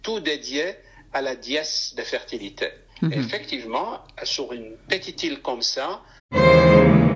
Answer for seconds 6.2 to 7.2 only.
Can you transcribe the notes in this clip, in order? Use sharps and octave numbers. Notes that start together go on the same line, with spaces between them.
D#2 C#3 E3 G#3 C5